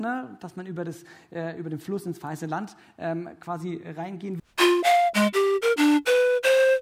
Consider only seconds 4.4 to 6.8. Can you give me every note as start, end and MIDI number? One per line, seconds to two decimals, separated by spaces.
4.59 4.83 65
4.84 5.08 77
5.14 5.27 56
5.34 5.56 67
5.62 5.72 70
5.77 5.97 62
6.06 6.37 71
6.43 6.74 72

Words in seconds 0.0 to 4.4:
ne? dass man über, das, äh, über den Fluss ins weiße Land ähm, quasi reingehen